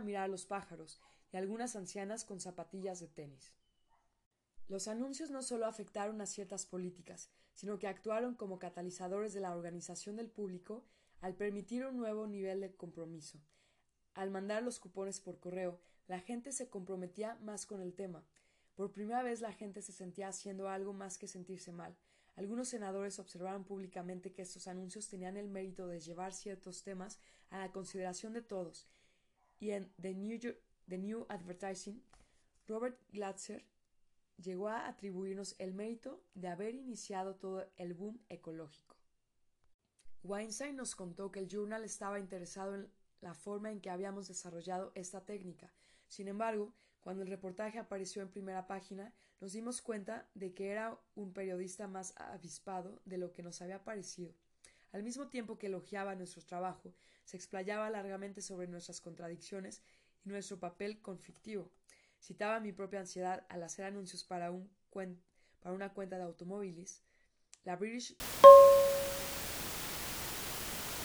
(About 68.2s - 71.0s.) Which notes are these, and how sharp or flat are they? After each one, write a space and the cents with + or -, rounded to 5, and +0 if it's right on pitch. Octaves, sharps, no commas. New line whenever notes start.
C#5 +0 C6 +40